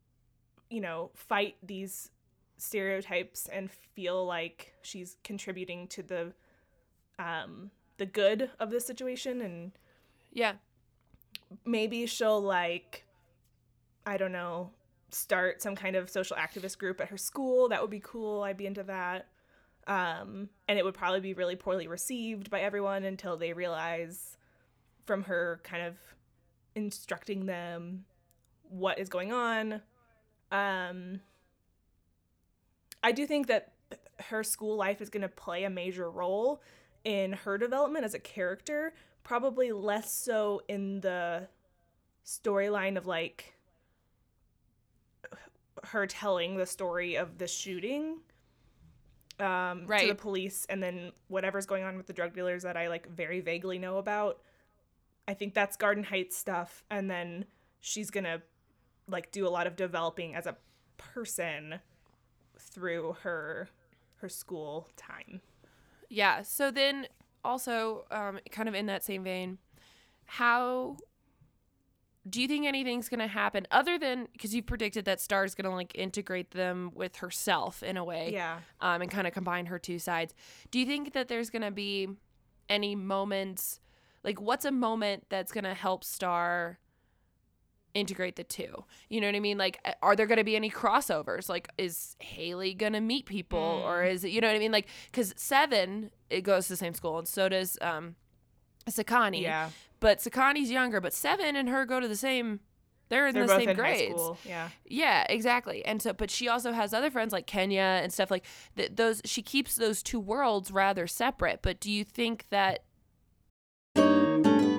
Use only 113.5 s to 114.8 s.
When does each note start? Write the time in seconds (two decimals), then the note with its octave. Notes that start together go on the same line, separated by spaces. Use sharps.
113.96 G2 A#3 D#4 C#5
114.25 D#3
114.44 G2 A3 C#4
114.59 B3 B4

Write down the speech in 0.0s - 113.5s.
you know, fight these stereotypes and feel like she's contributing to the um the good of the situation and yeah, maybe she'll like I don't know, start some kind of social activist group at her school. That would be cool. I'd be into that. Um, and it would probably be really poorly received by everyone until they realize from her kind of instructing them what is going on. Um, I do think that her school life is going to play a major role in her development as a character, probably less so in the storyline of like her telling the story of the shooting um to the police and then whatever's going on with the drug dealers that I like very vaguely know about. I think that's Garden Heights stuff and then she's going to like do a lot of developing as a person through her her school time. yeah. So then also, um, kind of in that same vein, how do you think anything's gonna happen other than because you predicted that Star's gonna like integrate them with herself in a way? Yeah. um, and kind of combine her two sides. Do you think that there's going to be any moments, like what's a moment that's going to help Star integrate the two? You know what I mean? Like, are there going to be any crossovers? Like, is Hailey going to meet people, or is it, you know what I mean? Like, because Seven, it goes to the same school, and so does um, Sekani. Yeah. But Sekani's younger, but Seven and her go to the same. They're in They're the same in grades. Yeah. Yeah, exactly. And so, but she also has other friends like Kenya and stuff like th- those. She keeps those two worlds rather separate. But do you think that